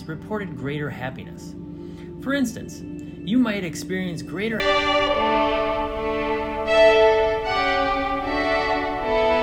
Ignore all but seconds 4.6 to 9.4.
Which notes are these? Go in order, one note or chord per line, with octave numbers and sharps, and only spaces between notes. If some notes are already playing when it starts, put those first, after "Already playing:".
Already playing: D4 G4 D5
A3 D4 A4
A3 D4 A4
D4 A4 E5
C#4 G4 F#5
D4 F#4 A4 E5
B3 E4 A4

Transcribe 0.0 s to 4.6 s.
reported greater happiness. For instance, you might experience greater